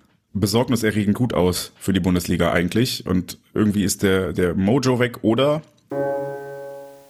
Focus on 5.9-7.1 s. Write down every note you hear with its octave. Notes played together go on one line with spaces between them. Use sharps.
C#3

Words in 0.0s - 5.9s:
besorgniserregend gut aus für die Bundesliga eigentlich. Und irgendwie ist der, der Mojo weg oder,